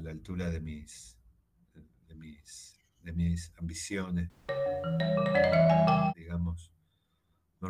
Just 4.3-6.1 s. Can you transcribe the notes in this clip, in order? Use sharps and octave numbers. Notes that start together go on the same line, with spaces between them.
C#3 C#5
F2
E3
G3 C#5
C#3
C#5
F2 D5
D#5
E3 E5
G3 G#5
C#3 G5